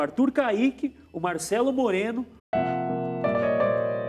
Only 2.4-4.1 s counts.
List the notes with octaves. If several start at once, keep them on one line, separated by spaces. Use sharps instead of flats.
C3 F3 A#3 E5 F#5
C3 F3 A#3
A#2 G3 A#3 D5 E5
D5
C#5 D#5
A#2 G3 A#3 C5 D5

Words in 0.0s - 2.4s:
Arthur Caíque, o Marcelo Moreno,